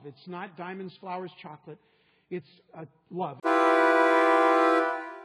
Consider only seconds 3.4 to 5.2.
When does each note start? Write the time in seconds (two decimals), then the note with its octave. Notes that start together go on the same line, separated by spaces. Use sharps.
3.45 E4 F4 G4 B4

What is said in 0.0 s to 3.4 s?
It's not diamonds, flowers, chocolate. It's love.